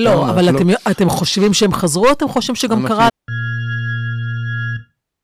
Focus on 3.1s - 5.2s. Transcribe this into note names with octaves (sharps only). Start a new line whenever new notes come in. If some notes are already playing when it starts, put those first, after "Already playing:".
A#2 F6 G#6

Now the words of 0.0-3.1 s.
לא, אבל לא... אתם, אתם חושבים שהם חזרו, או אתם חושבים שגם קרה